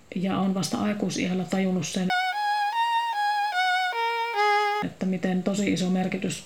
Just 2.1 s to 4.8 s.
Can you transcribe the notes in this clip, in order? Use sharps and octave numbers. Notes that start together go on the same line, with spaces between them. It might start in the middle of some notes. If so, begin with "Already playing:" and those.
Already playing: F#5
G#5
A#5
G#5
F#5
A#4
G#4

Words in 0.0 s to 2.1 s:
ja on vasta aikuisiällä tajunnut sen,